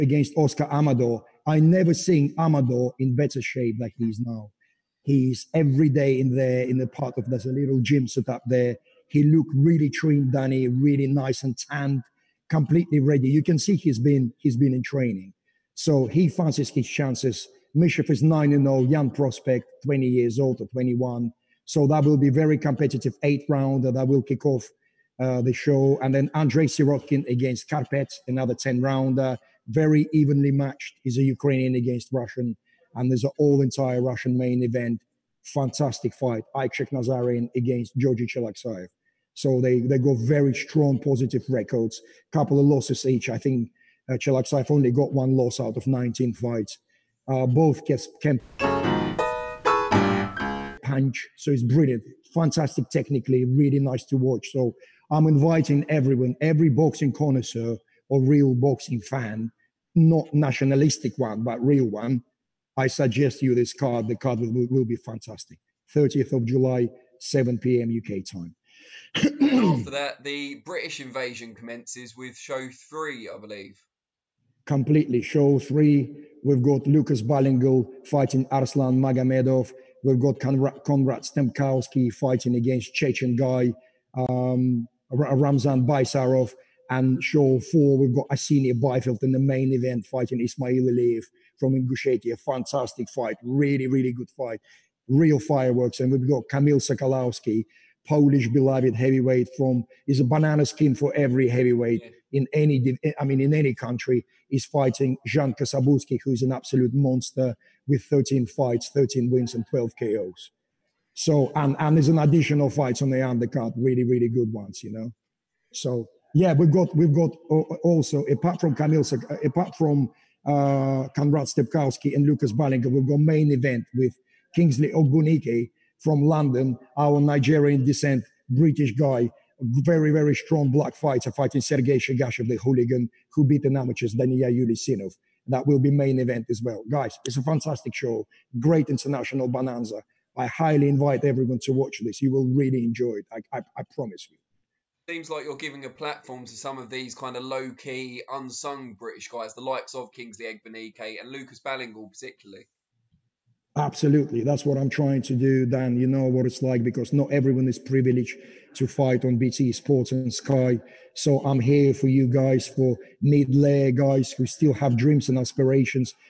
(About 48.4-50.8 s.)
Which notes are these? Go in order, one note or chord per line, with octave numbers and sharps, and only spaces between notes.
F#2 C#3 A3 C#5 E7
G#2 B2 D#3 F3
B4 D#5 A5
G#4 B4 A5 C#6 E6
A1 G2 A#2 G3
C#2 G6